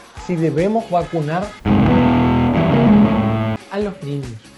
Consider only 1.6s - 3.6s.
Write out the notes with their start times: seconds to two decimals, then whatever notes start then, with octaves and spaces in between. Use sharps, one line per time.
1.66 F#1 C2 G#2
1.87 E1 E3 B3
2.54 G2 E3
2.70 C#3 A#3
2.86 E1 C#2 G#3
3.04 A2